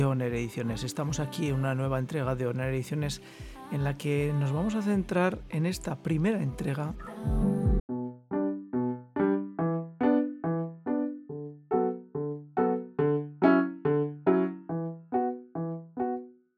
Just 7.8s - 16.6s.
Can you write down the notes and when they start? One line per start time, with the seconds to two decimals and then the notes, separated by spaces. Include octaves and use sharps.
7.89 B2
8.31 G3 D4
8.73 B2
9.16 G3 D4
9.59 E3
10.01 B3 D4
10.44 E3
10.86 B3 D4
11.29 D3
11.71 F#3 B3 F#4 A4
12.15 D3
12.57 F#3 B3 F#4 A4
12.99 D3
13.42 F#3 C#4 E4
13.85 D3
14.26 F#3 C#4 E4
14.69 E3
15.12 B3 F#4
15.55 E3
15.97 B3 F#4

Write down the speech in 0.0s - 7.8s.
Honor Ediciones, estamos aquí en una nueva entrega de Honor Ediciones en la que nos vamos a centrar en esta primera entrega